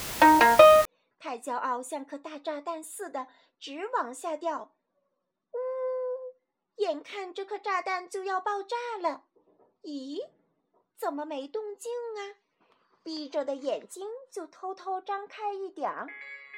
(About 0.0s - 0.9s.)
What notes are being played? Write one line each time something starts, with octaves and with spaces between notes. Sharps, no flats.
D#4
A#3
D#5